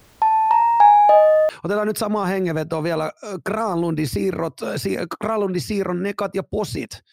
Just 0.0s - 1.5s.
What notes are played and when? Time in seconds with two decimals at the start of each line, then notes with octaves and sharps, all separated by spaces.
0.22 A5
0.51 A#5
0.80 G#5
1.09 D#5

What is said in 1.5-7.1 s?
Otetaan nyt samaa hengenvetoa vielä Granlundin, siirrot, Granlundin siirron nekat ja posit.